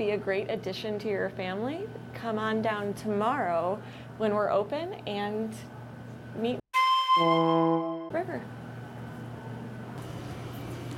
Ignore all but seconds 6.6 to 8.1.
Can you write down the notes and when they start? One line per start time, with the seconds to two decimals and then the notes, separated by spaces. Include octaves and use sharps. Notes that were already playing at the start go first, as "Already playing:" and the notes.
6.74 C6
7.19 E3